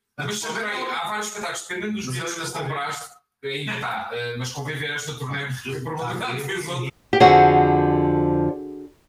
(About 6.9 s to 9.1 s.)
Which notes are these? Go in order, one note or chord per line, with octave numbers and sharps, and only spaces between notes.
G4
F2 D3 F3 F#4 G#4